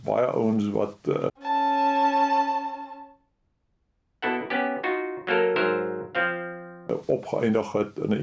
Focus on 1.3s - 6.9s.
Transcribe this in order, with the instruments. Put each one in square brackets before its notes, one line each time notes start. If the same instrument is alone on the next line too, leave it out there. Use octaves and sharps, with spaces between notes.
[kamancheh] C#4 A5
[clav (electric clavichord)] B2 E4 A4 F#5
B3 C#4 G4
D#4 F4 F#4
F#3 A#3 A4 A#4
G#2 F#3 A#4 C5 E5
F3 C4 F5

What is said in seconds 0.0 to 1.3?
baie ouens wat uh,